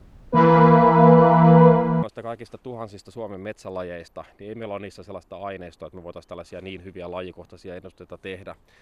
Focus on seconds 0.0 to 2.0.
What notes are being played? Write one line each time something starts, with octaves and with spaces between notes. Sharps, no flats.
E3 A#3 B4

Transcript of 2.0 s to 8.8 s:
noista kaikista tuhansista Suomen metsälajeista, niin ei meillä ole niissä sellaista aineistoa, että me voitaisiin tällaisia niin hyviä lajikohtaisia ennusteita tehdä.